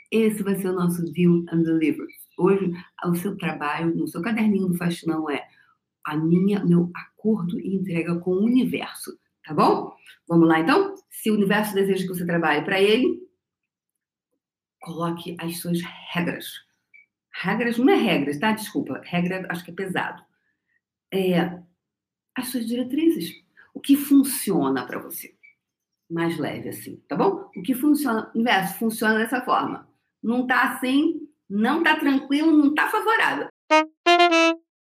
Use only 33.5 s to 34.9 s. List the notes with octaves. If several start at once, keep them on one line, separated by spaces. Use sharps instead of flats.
D#4
F4
F4
E4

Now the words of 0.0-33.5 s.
Esse vai ser o nosso Deal and Deliver. Hoje, o seu trabalho, no seu caderninho do faxinão é a minha, meu acordo e entrega com o universo. Tá bom? Vamos lá então? Se o universo deseja que você trabalhe para ele, coloque as suas regras. Regras não é regras, tá? Desculpa. Regra acho que é pesado é, as suas diretrizes. O que funciona para você? Mais leve assim, tá bom? O que funciona, inverso, funciona dessa forma. Não tá assim, não tá tranquilo, não tá favorável.